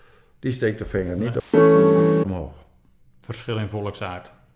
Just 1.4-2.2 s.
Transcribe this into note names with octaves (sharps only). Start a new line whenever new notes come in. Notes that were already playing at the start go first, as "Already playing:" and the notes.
E3 A3 C#4
G2
E3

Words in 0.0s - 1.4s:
die steekt de vinger niet Nee.